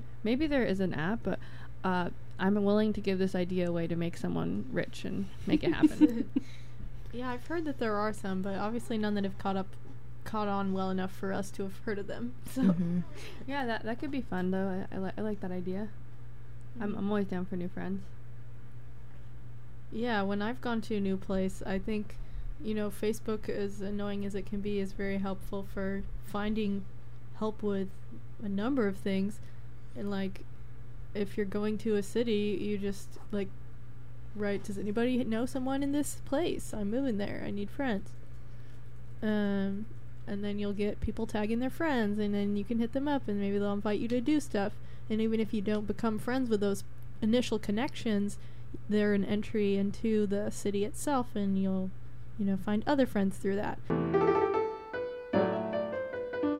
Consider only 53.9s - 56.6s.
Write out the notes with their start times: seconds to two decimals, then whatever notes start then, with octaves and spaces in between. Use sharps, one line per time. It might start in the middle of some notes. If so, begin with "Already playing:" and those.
Already playing: E2 C3 E3 A3
54.14 G4
54.21 A4
54.27 G4
54.35 A4
54.41 G4
54.54 A4
54.93 B4
55.33 A2 F#3 A3 D5
55.52 E5
55.73 D5
55.92 C5
56.13 B4
56.33 B4
56.43 D4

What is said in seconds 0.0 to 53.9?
maybe there is an app, but uh, I'm willing to give this idea away to make someone rich and make it happen. Yeah, I've heard that there are some, but obviously none that have caught up, caught on well enough for us to have heard of them. So Mhm. yeah, that that could be fun though. I, I, li- I like that idea. I'm I'm always down for new friends. Yeah, when I've gone to a new place, I think, you know, Facebook, as annoying as it can be, is very helpful for finding help with a number of things. And like, if you're going to a city, you just like write, "Does anybody know someone in this place? I'm moving there. I need friends." Um, and then you'll get people tagging their friends, and then you can hit them up, and maybe they'll invite you to do stuff. And even if you don't become friends with those initial connections, they're an entry into the city itself, and you'll, you know, find other friends through that.